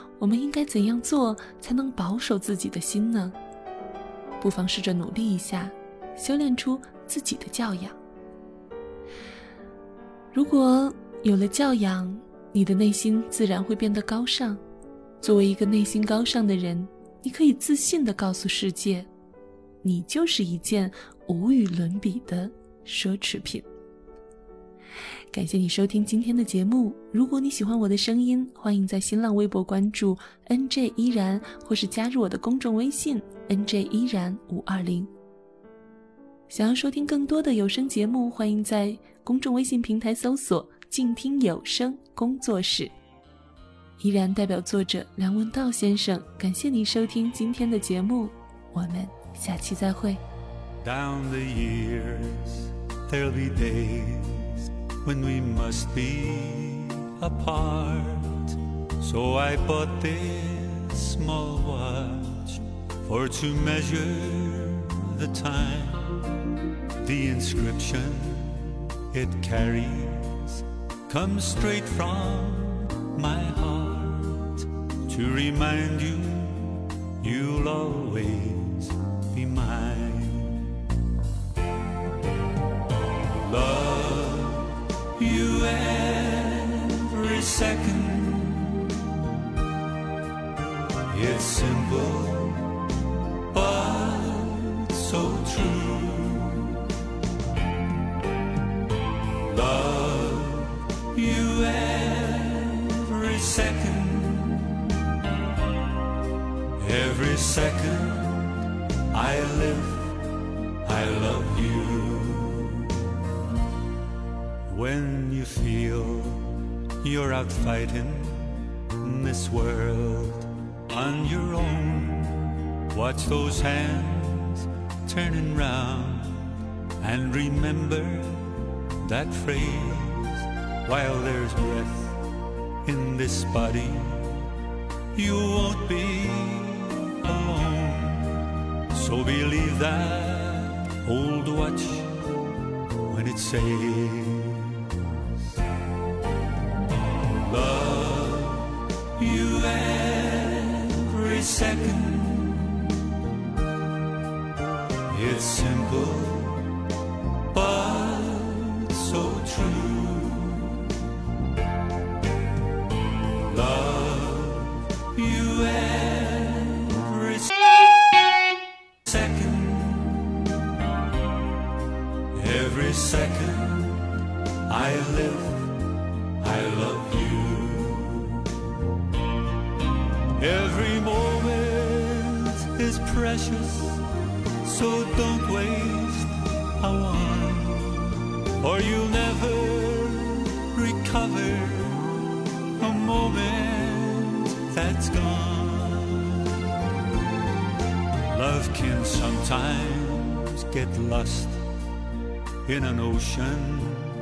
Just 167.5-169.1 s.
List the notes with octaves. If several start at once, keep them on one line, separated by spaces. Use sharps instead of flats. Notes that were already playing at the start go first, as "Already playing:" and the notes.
Already playing: G4
G#5
F#4